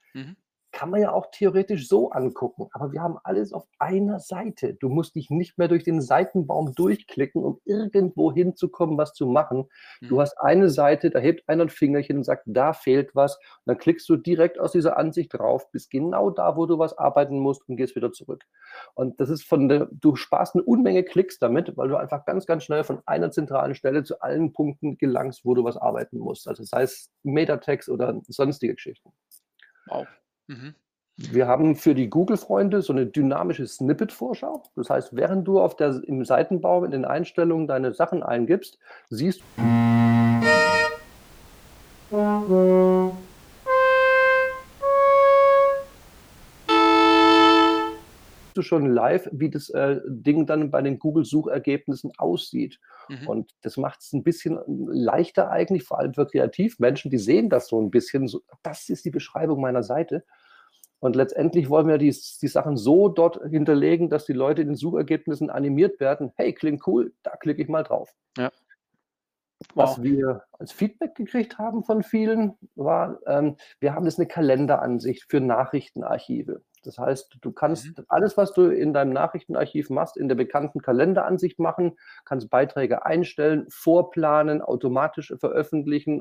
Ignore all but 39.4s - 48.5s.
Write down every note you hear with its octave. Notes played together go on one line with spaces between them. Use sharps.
A#2
A#4 D#5
G#3
F#3
C5
C#5
E4 A4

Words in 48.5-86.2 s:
du schon live, wie das äh, Ding dann bei den Google-Suchergebnissen aussieht. Mhm. Und das macht es ein bisschen leichter eigentlich, vor allem für Kreativmenschen, die sehen das so ein bisschen. So, das ist die Beschreibung meiner Seite. Und letztendlich wollen wir die, die Sachen so dort hinterlegen, dass die Leute in den Suchergebnissen animiert werden. Hey, klingt cool, da klicke ich mal drauf. Ja. Was wow. wir als Feedback gekriegt haben von vielen, war, ähm, wir haben jetzt eine Kalenderansicht für Nachrichtenarchive. Das heißt, du kannst mhm. alles, was du in deinem Nachrichtenarchiv machst, in der bekannten Kalenderansicht machen, kannst Beiträge einstellen, vorplanen, automatisch veröffentlichen.